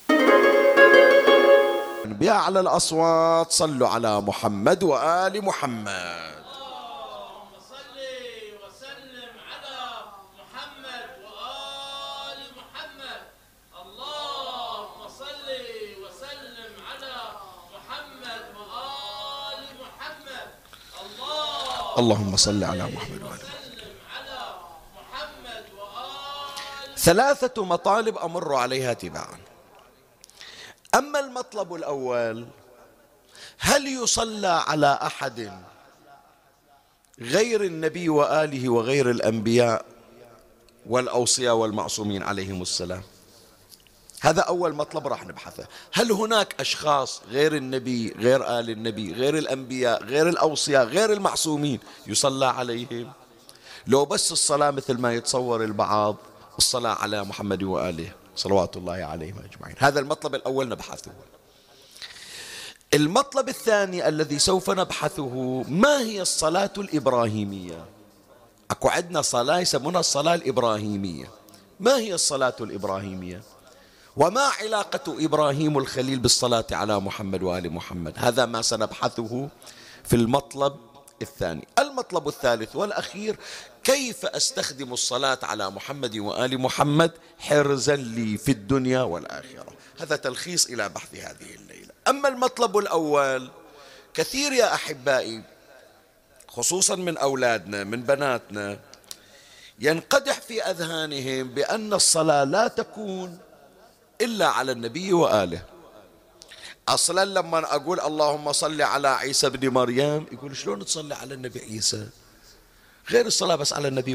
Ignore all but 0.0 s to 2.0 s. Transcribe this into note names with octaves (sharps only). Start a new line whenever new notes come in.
D#4 D#5
C5
F4 G#4 C#5
C#5
C5
F4 G#4 C#5
C5
C#5
F4 G#4 C#5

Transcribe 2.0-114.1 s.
بأعلى الأصوات. صلوا على محمد وآل محمد. اللهم صل وسلم على محمد وآل محمد اللهم صل وسلم على محمد وآل محمد الله اللهم صل على محمد وآل محمد وسلم على محمد وآل ثلاثة مطالب أمر عليها تباعا. أما المطلب الأول هل يصلى على أحد غير النبي وآله وغير الأنبياء والأوصياء والمعصومين عليهم السلام؟ هذا أول مطلب راح نبحثه. هل هناك أشخاص غير النبي غير آل النبي غير الأنبياء غير الأوصياء غير المعصومين يصلى عليهم؟ لو بس الصلاة مثل ما يتصور البعض الصلاة على محمد وآله صلوات الله عليهم أجمعين. هذا المطلب الأول نبحثه. المطلب الثاني الذي سوف نبحثه ما هي الصلاة الإبراهيمية؟ أكو عندنا صلاة يسمونها الصلاة الإبراهيمية. ما هي الصلاة الإبراهيمية؟ وما علاقة إبراهيم الخليل بالصلاة على محمد وآل محمد؟ هذا ما سنبحثه في المطلب الثاني. المطلب الثالث والأخير كيف أستخدم الصلاة على محمد وآل محمد حرزا لي في الدنيا والآخرة؟ هذا تلخيص إلى بحث هذه الليلة. أما المطلب الأول كثير يا أحبائي خصوصا من أولادنا من بناتنا ينقدح في أذهانهم بأن الصلاة لا تكون إلا على النبي وآله. أصلا لما أقول اللهم صل على عيسى بن مريم يقول شلون تصلي على النبي عيسى؟ غير الصلاة بس على النبي